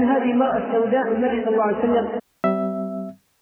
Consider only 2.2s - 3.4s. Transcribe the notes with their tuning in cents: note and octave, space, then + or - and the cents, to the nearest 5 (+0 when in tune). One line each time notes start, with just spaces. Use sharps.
G3 -30 C4 -35 E5 +0